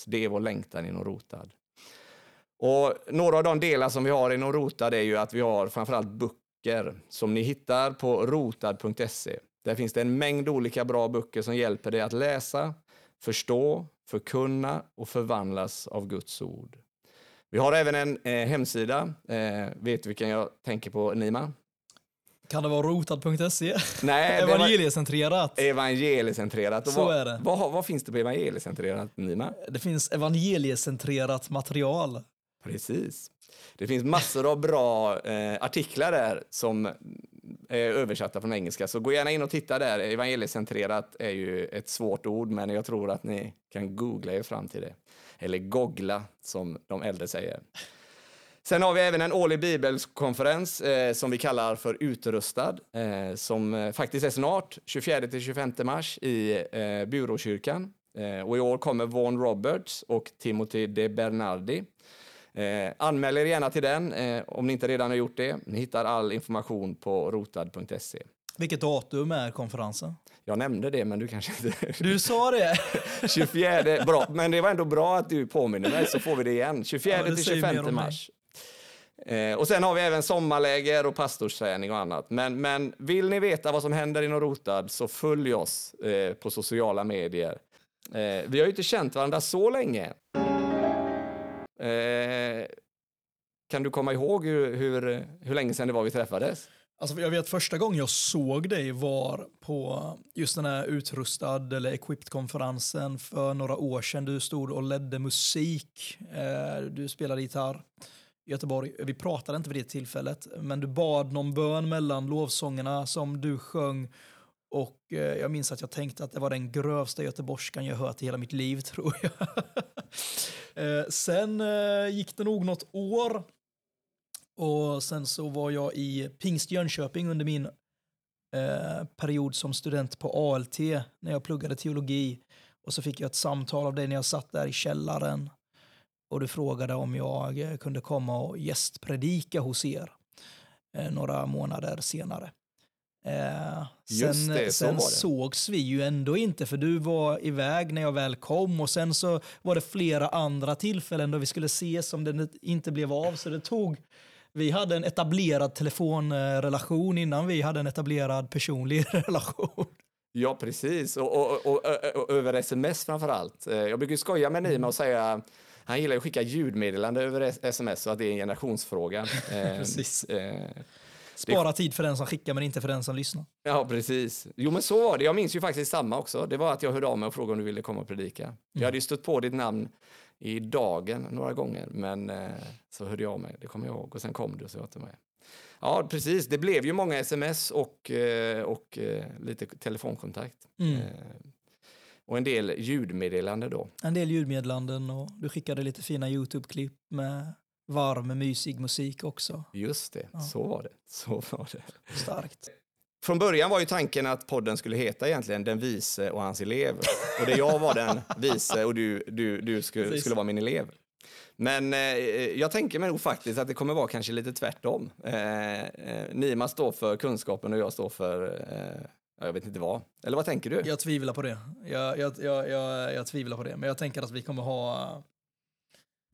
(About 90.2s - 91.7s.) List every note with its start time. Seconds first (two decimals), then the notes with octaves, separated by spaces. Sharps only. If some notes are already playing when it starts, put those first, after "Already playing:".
90.34 D#2 C#3 G3 C#4
90.46 C#4
90.58 C#4
90.70 D#4
90.77 G4
90.83 C#4 E4
91.07 D#4